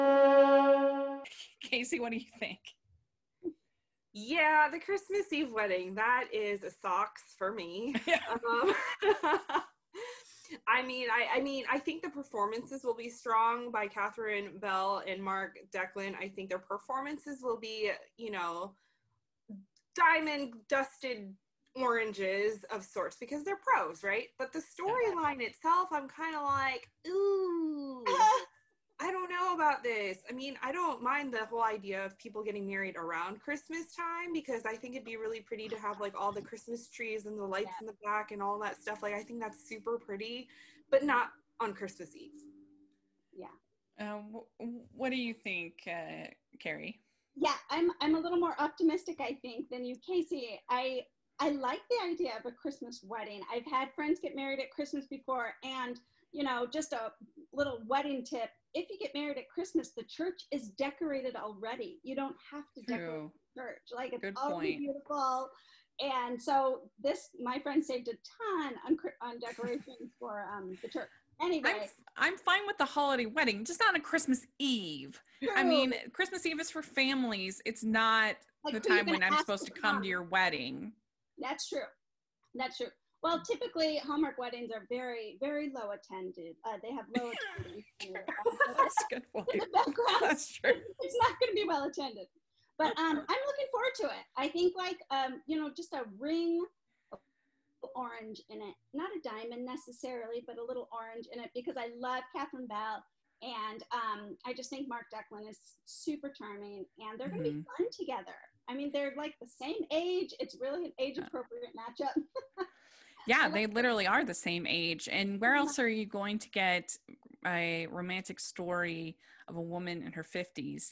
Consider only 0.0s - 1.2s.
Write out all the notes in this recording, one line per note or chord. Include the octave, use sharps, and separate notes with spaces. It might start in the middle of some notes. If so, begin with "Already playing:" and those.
Already playing: C#4